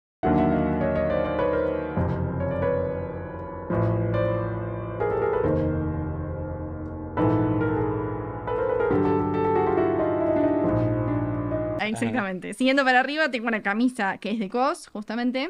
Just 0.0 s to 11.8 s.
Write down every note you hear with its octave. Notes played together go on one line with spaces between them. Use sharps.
D#2 D3 F#3 A#3 D4 E5 F#5
E5 F#5
D#5 F5
C#5 D#5
C#5 D#5
C5 D5
C5 D5
B4 C#5
A#4 C5
F#1 F2 C3
C#5
D5
B4 C#5
A1 A2 F3
C5 D5
G#4 A#4
G4 A4
G#4 A#4
A4 B4
F1 D#2 D#3 A#4 C5
A#1 G#2 E3 A4 B4
A#4
A4
G#4 A#4
A4 B4
A#4 C5
A4 B4
G#4 A#4
G2 D3 F#3 G4 A4
G4 A4
G4 A4
G4 A4
G4 A4
F#4 G#4
F4 G4
E4 F#4
D#4 F4
E4
D#4
D4
D#4
A#1 G#2 F3
D4
D#4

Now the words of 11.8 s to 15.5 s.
Ah, Exactamente. Siguiendo para arriba, tengo una camisa que es de COS, justamente.